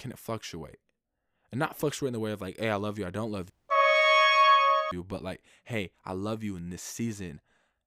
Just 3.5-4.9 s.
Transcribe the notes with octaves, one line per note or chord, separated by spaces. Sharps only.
C#5 D#5 C#6